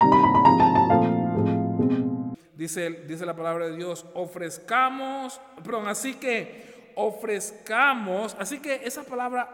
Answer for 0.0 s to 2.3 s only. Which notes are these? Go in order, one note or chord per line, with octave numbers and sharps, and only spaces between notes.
C3 D#3 G3 C4 A#5
B5
B5
B5
C3 F3 G#3 C4 A#5
A5
A5
A#2 F3 A3 C4 F5
A2 F3 G#3 C4
B2 G#3 C4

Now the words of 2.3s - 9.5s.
dice, dice la palabra de Dios, ofrezcamos, perdón, así que ofrezcamos, así que esa palabra